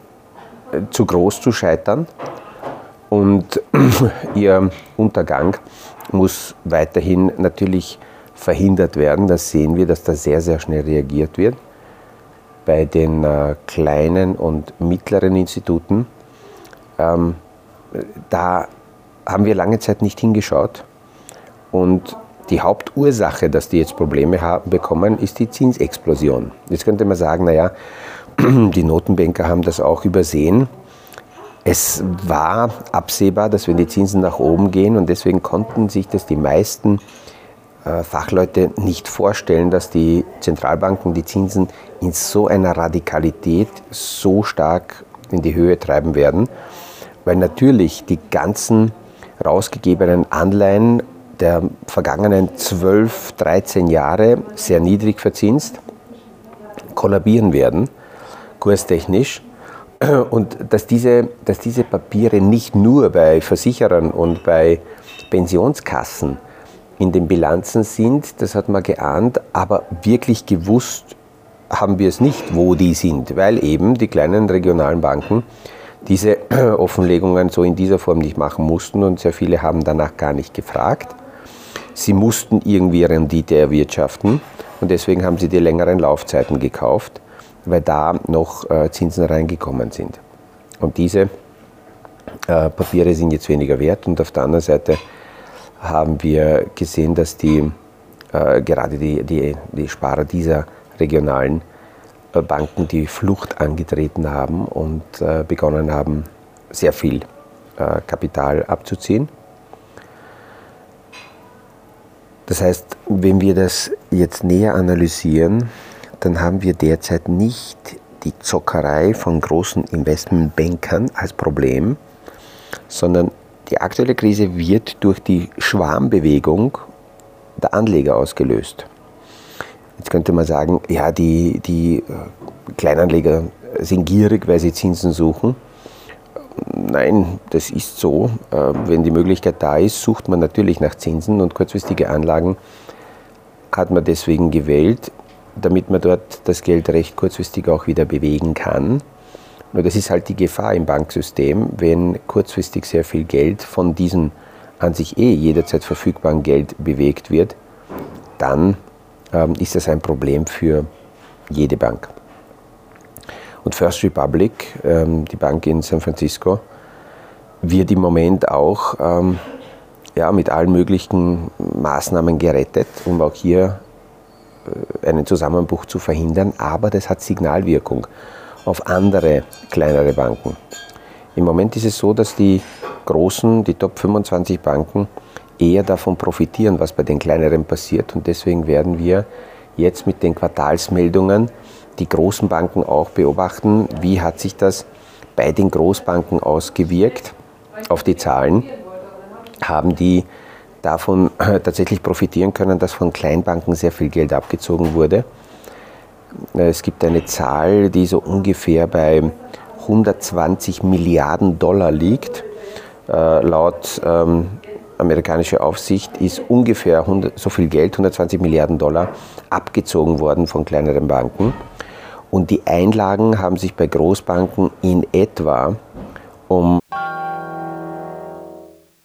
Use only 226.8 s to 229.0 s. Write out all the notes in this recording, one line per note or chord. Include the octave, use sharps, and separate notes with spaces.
E2 E3 F#3 D#5 G5 C#6 F6